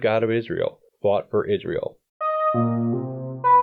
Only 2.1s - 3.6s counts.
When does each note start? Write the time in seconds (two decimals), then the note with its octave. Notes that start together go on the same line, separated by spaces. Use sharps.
2.21 D#5
2.54 A#2
2.93 C3
3.44 B4